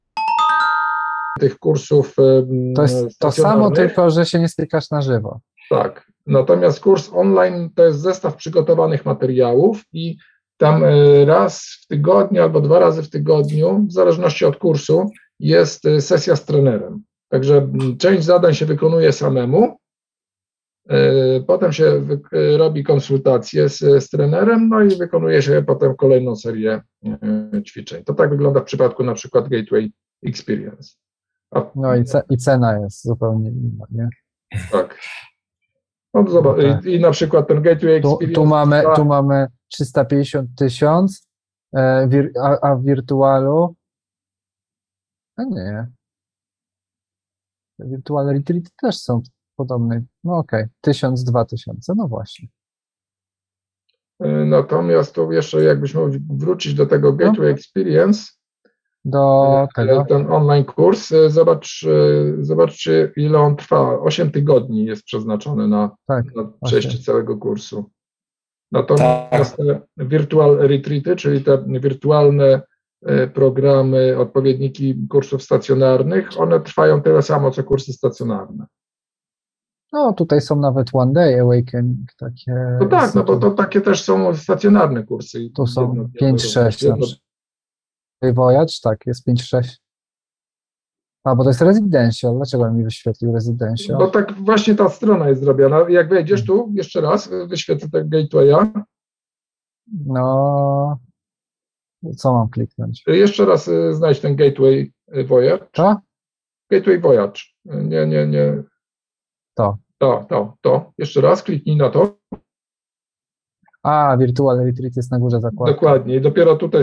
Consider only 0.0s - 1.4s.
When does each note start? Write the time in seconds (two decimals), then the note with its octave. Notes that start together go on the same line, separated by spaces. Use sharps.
0.17 A5
0.28 A#5
0.39 D#6
0.49 G6
0.60 F6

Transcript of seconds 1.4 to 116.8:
tych kursów. To jest to samo, tylko że się nie stykasz na żywo. Tak. Natomiast kurs online to jest zestaw przygotowanych materiałów i tam raz w tygodniu albo dwa razy w tygodniu, w zależności od kursu, jest sesja z trenerem. Także część zadań się wykonuje samemu, potem się robi konsultacje z, z trenerem, no i wykonuje się potem kolejną serię ćwiczeń. To tak wygląda w przypadku na przykład Gateway Experience. A, no i, ce, i cena jest zupełnie inna, nie? Tak. No, zobacz, no tak. i, i, na przykład ten Gateway Experience. Tu, tu mamy, tu mamy 350 tysięcy, a, a w wirtualu a nie. Wirtual Retreat też są podobne. No okej, okay. 1000, 2000, no właśnie. Natomiast tu jeszcze jakbyśmy wrócić do tego no. Gateway no. Experience, do tego. ten online kurs, zobacz, zobaczcie ile on trwa. 8 tygodni jest przeznaczony na, tak, na przejście 8. całego kursu. Natomiast tak. virtual retreaty, czyli te wirtualne programy, odpowiedniki kursów stacjonarnych, one trwają tyle samo, co kursy stacjonarne. No, tutaj są nawet One Day Awakening, takie. No tak, no bo to takie też są stacjonarne kursy. Tu są 5-6 Voyage, tak, jest 5-6. A, bo to jest residential. Dlaczego mi wyświetlił residential? No tak właśnie ta strona jest zrobiona. Jak wejdziesz tu, jeszcze raz, wyświetlę tego gatewaya. No, co mam kliknąć? Jeszcze raz y, znajdź ten Gateway Voyage. To? Gateway Voyage. Nie, nie, nie. To. To, to, to. Jeszcze raz kliknij na to. A, Virtual Retreat jest na górze zakładu. Dokładnie. I dopiero tutaj